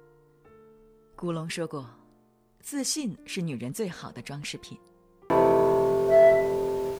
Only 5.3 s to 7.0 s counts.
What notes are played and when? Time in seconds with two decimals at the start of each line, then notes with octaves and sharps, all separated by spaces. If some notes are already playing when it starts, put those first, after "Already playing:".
Already playing: F2 C3 E3 A3 E4
6.09 E5